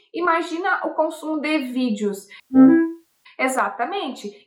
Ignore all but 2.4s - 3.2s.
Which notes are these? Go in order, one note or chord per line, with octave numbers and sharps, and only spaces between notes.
D2 C4
E4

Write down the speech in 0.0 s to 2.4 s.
Imagina o consumo de vídeos.